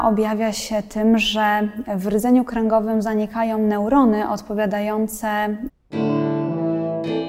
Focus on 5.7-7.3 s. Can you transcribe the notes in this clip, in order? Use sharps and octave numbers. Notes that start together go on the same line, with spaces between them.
A2 D3 G3 E4 G4
E3
E3 C4 A4 D5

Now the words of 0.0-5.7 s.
objawia się tym, że w rdzeniu kręgowym zanikają neurony odpowiadające